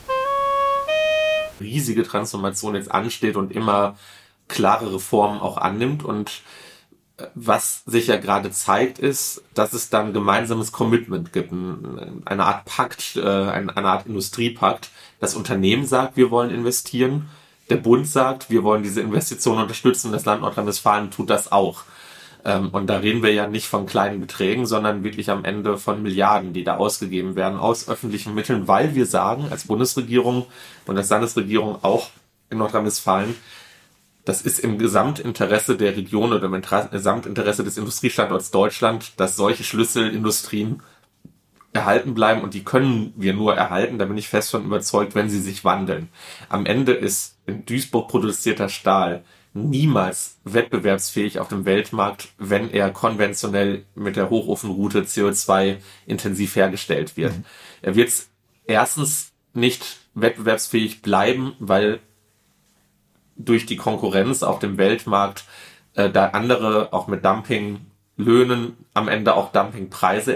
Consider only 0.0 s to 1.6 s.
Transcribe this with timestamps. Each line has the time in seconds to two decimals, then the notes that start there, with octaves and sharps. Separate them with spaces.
0.09 C5
0.25 C#5
0.88 D#5